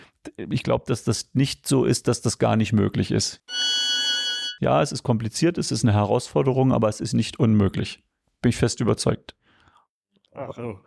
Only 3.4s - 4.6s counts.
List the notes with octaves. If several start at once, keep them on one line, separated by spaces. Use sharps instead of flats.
F#6 G#6